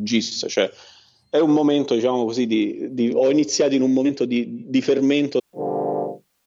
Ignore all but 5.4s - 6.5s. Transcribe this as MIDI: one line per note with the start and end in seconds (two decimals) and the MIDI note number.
5.56 6.12 47
5.56 6.12 50
5.56 6.12 53
5.56 6.12 55
5.56 6.12 58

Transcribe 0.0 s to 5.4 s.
GIS, cioè è un momento, diciamo così, di, di, ho iniziato in un momento di, di fermento